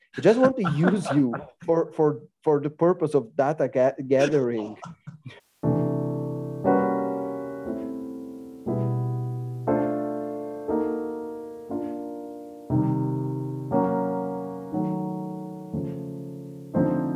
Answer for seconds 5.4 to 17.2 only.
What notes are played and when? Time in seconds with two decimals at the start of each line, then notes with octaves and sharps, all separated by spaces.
5.63 C3 E3 A3 D4
6.64 G3 A#3 C#4 F#4 B4
7.65 A3 C4 E4
8.66 B2 G3 B3 E4 G#4
9.67 A3 D4 F4 A4 C5
10.68 A#3 D#4 F#4 A4
11.69 A#3 D4 F4 A#4
12.70 C3 D#3 G3
13.71 F#3 A#3 C#4 F#4
14.72 D#3 F#3 A3
15.73 C#3 F3 A3
16.73 D3 F3 A3 C4 D#4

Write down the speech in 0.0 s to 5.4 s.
I just want to use you for for for the purpose of data ga- gathering